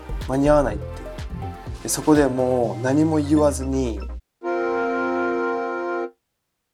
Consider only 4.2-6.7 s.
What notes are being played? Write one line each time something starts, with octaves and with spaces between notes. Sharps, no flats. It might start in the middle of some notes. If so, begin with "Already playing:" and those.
C4 F4 A#4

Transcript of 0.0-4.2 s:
間に合わないってでそこでもう何も言わずに